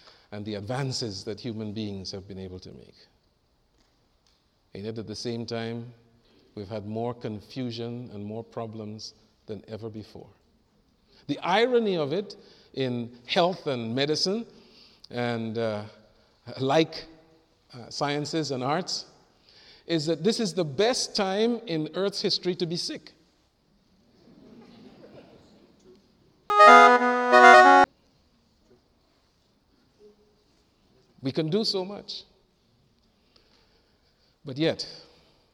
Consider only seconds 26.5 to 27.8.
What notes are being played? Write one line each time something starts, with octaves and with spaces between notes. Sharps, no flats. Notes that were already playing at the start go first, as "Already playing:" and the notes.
Already playing: G#4
D#5
B3 F5
B3
F#4 D#5
F5
D#5
C#4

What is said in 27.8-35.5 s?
We can do so much. But yet,